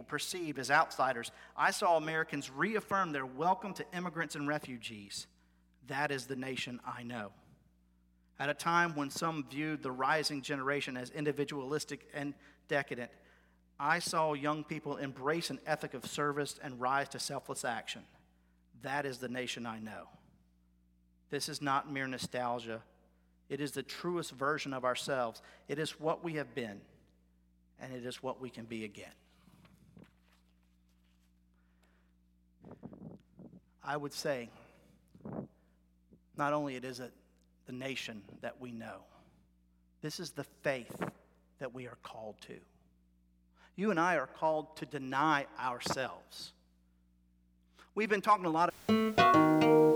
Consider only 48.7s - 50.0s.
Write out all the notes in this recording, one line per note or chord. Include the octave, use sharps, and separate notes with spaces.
A3
B3 F#4 E5 F5
D#3
A#3